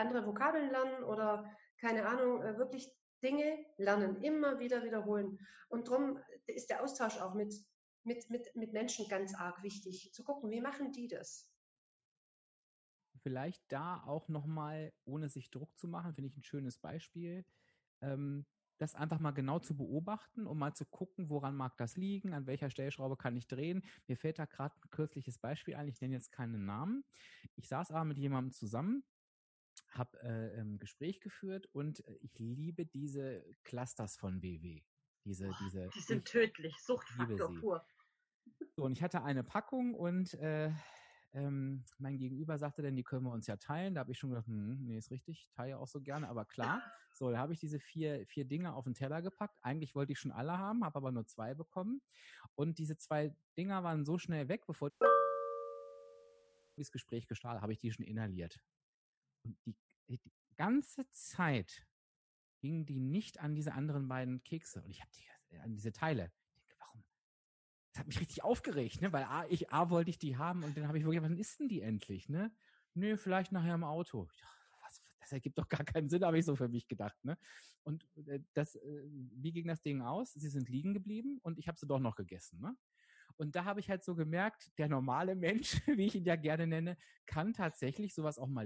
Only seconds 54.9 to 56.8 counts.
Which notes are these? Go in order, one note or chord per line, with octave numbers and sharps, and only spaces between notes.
A#4 C#5 D6